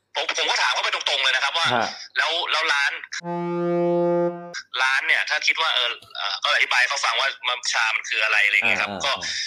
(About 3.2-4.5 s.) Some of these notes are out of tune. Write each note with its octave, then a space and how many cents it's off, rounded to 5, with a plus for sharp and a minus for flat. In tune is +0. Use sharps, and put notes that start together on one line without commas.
F3 -15